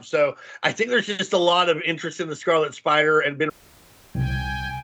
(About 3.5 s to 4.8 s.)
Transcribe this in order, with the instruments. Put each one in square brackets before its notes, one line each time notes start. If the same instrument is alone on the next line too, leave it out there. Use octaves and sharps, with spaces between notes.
[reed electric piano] C2 [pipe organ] G5 G#5